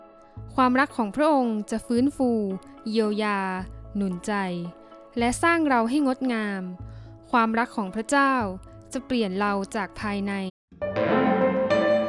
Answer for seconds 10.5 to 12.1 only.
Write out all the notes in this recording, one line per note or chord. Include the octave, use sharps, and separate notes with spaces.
E2
G2 D5
A2 C5
C4 A4
G3 C5
G3 C5
G2
A2 D5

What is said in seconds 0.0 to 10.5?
ความรักของพระองค์จะฟื้นฟูเยียวยาหนุนใจและสร้างเราให้งดงามความรักของพระเจ้าจะเปลี่ยนเราจากภายใน